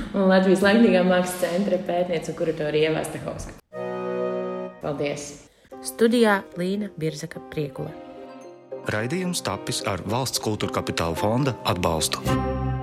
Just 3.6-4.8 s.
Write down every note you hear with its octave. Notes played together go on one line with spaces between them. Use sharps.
B2 F#3 B4 D#5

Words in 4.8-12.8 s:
Paldies! Studijā Līna Birzaka Priekula. Raidījums tapis ar valsts kultūra kapitāla fonda atbalstu.